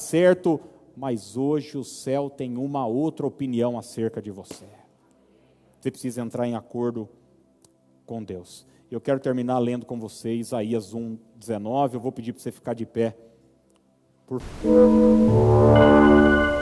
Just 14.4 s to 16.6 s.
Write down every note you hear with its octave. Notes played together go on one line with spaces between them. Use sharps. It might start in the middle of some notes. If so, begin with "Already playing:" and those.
A3 D#4 B4
D2 A2 A4
D5 C6 F#6